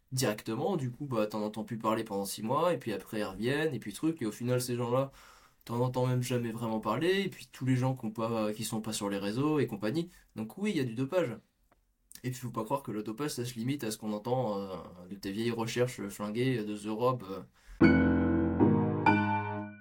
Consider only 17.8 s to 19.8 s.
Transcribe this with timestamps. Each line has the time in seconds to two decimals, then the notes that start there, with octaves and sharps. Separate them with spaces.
17.81 F1 E3 C4 F#6 C#7
18.60 G#2 B2 D#3
19.06 G#2 D#4 A5 F#6 D7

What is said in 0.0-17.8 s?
directement. Du coup, bah t'en entends plus parler pendant six mois, et puis après ils reviennent, et puis truc, et au final, ces gens-là, t'en entends même jamais vraiment parler, et puis tous les gens qui ont pas, qui sont pas sur les réseaux et compagnie. Donc oui, il y a du dopage. Et puis faut pas croire que le dopage, ça se limite à ce qu'on entend euh, de tes vieilles recherches flinguées de The Rob, euh,